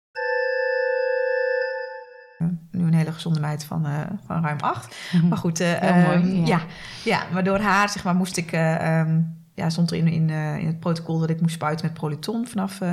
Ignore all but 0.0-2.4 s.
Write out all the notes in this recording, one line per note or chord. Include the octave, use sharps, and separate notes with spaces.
B4 C5 A5 G#6 A6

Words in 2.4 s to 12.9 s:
nu een hele gezonde meid van, van ruim 8. Mm-hmm. Maar goed, mooi, ja. ja. Ja, maar door haar zeg maar, moest ik... Um, ja, stond er in, in, in het protocol dat ik moest spuiten met Proliton vanaf